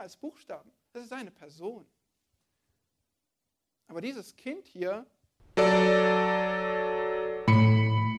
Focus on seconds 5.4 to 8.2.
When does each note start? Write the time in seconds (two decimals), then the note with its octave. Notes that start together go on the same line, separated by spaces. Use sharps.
5.57 F#3 A4 D5
7.48 A2 B5 C#7